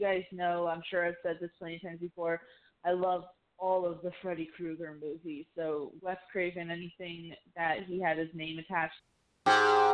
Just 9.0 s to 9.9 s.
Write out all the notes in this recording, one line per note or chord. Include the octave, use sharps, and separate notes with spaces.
G#2 G4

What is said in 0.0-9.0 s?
guys know, I'm sure I've said this plenty of times before. I love all of the Freddy Krueger movies. So Wes Craven, anything that he had his name attached